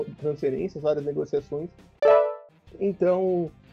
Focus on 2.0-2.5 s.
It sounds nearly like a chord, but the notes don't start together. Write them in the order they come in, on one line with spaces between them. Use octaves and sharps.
D5 A4 E5 B4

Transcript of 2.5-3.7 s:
Então,